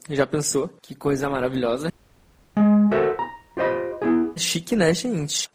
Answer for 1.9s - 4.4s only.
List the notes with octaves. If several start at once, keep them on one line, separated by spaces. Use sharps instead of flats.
G#3
F#4 A4 A#4 C5 E5 F#5
A#5
F4 G4 C5 D#5 B5
B3 E4 G#4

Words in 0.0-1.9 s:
Já pensou? Que coisa maravilhosa.